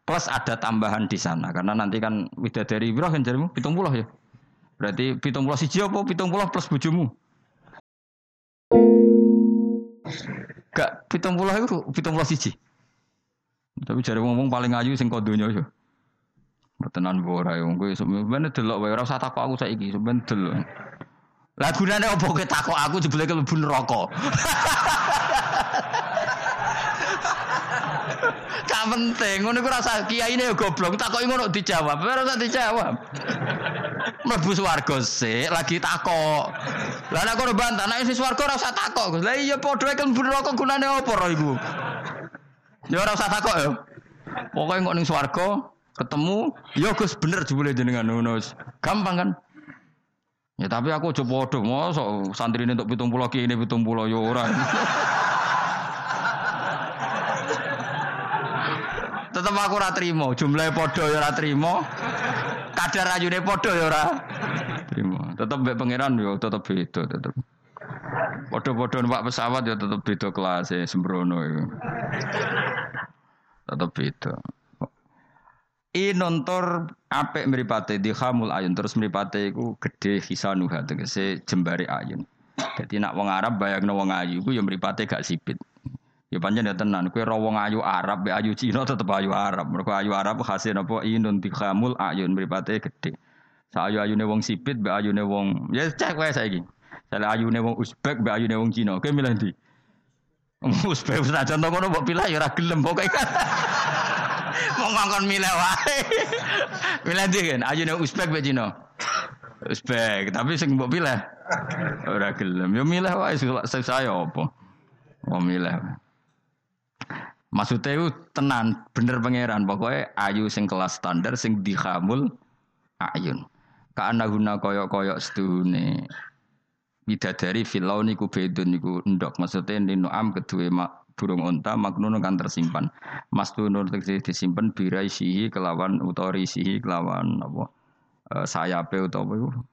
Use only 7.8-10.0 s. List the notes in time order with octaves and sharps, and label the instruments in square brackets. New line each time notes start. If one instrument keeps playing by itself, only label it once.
[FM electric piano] A3 B3 F4 A#4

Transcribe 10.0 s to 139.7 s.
Gak pitung puluh itu pitung puluh siji. Tapi cari ngomong paling ayu sing kodonya yo. Tenan ora yo kowe sebenarnya delok wae ora usah takok aku saiki sebenarnya delok. Lah gunane opo kowe aku jebule kelebu neraka. Gak penting, ngono iku rasa kiyaine yo goblok, takoki ngono dijawab, ora dijawab. Mlebu swarga sik, lagi takok. Lah nek kono bantah, nek wis swarga ora usah takok. Lah iya padha kelebu neraka gunane opo ro iku? Ya ora usah takok ya. Pokoke kok ning swarga ketemu, ya Gus bener jebule jenengan ngono. Gampang kan? Ya tapi aku aja padha, mosok santrine untuk 70 ki ini 70 ya ora. Tetep aku ora trimo, jumlahe padha ya ora trimo. Kadar ayune padha ya ora trimo. Tetep mbek pangeran ya tetep beda tetep. Padha-padha numpak pesawat ya tetep beda kelas e sembrono iku. Tetep beda. Nontor apik mripate di hamul ayun terus mripate iku gedhe hisanuha tegese jembare ayun. Dadi nak wong Arab bayangno wong ayu iku ya mripate gak sipit. Ya pancen ya tenan, kowe ro wong ayu Arab be ayu Cina tetep ayu Arab. Mergo ayu Arab khase napa inun hamul ayun mripate gedhe. Sa ayu-ayune wong sipit be ayune wong ya cek wae saiki. Salah ayune wong Uzbek mbek ayune wong Cina. Kowe milih ndi? Uzbek senajan to ngono mbok pilih ya ora gelem pokoke kan. Mau ngongkon milih wae. milih ndi kan? Ayo nek Uzbek be Cina. Uzbek, tapi sing mbok pilih ora gelem. Yo milih wae saya apa? Mau milih. Maksudnya itu tenan, bener pangeran. Pokoknya ayu sing kelas standar, sing dihamul ayun. Karena guna koyok-koyok setuhune. Bidadari filau niku bedun niku endok. Maksudnya nino am kedua mak burung unta maknun kan tersimpan. Mas tunur disimpan birai sihi kelawan utori sihi kelawan apa e, sayape utawa iku.